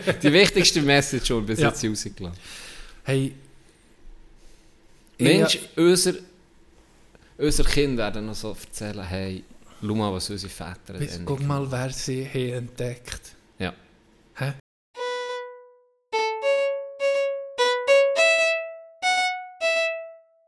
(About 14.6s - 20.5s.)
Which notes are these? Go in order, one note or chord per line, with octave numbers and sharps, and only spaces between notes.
B4
A4
C#5
C#5
B4
C#5
E5
F#5
E5